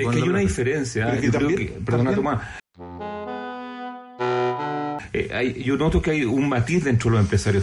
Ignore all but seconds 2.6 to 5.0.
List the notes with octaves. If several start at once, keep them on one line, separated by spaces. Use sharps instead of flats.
F2
G#3
B3
B2
D3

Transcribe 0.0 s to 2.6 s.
con Es que hay una diferencia. Yo perdona, Tomás.